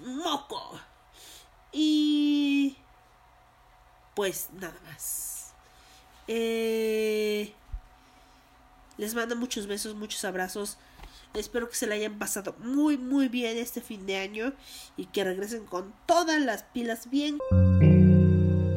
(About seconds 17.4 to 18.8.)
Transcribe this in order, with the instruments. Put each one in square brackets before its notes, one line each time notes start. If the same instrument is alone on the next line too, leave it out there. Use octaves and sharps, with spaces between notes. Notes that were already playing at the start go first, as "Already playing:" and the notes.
Already playing: [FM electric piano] C5
F#2
D#3 F#3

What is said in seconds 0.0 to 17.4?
moco. Y... Pues nada más. Eh, les mando muchos besos, muchos abrazos. Espero que se le hayan pasado muy muy bien este fin de año y que regresen con todas las pilas bien